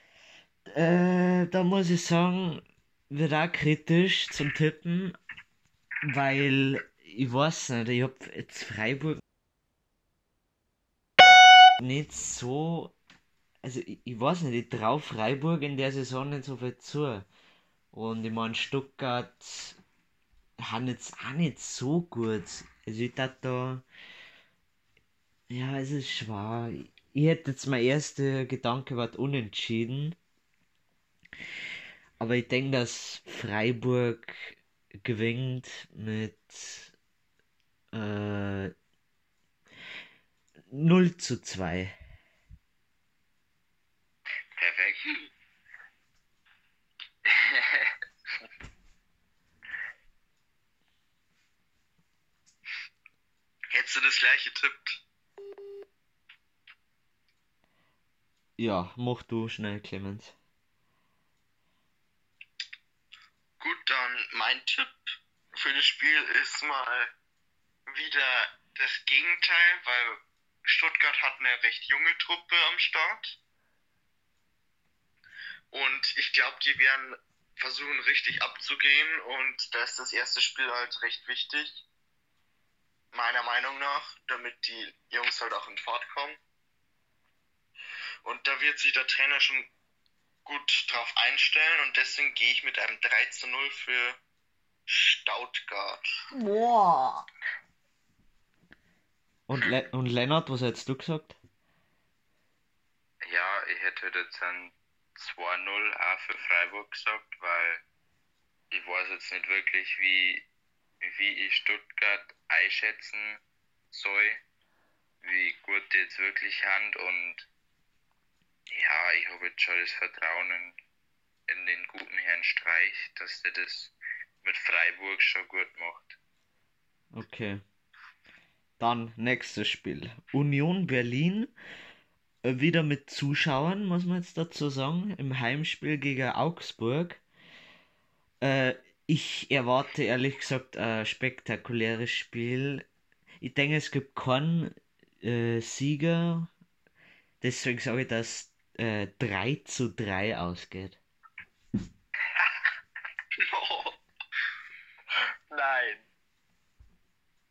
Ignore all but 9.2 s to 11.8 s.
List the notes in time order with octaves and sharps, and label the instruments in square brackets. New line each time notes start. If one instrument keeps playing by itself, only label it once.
[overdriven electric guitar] F#5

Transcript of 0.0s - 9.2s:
Äh, da muss ich sagen, wird auch kritisch zum Tippen, weil ich weiß nicht, ich hab jetzt Freiburg